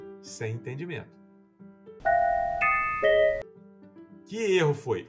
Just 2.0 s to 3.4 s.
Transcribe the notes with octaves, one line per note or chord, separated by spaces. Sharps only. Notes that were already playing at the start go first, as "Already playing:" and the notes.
E5 F5 G5 F#6 A#6
D#6 A6 C7 C#7 D#7 E7
G#4 C#5 D#5 A#6 B6 G7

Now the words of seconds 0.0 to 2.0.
sem entendimento.